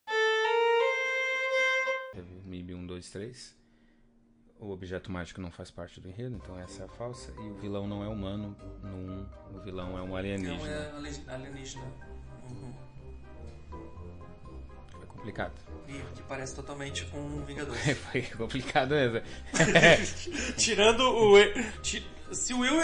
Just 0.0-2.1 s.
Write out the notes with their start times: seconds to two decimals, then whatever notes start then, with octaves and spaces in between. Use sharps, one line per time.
0.09 A4
0.45 A#4
0.80 C5
1.51 C5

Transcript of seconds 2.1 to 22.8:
teve MIB 1, 2, 3. O objeto mágico não faz parte do enredo, então essa é a falsa. E o vilão não é humano, no 1, o vilão é um Não alienígena. é alien- alienígena. Uhum. Foi complicado. E que parece totalmente com um Vingadores. Foi complicado mesmo. Tirando o. Se o Will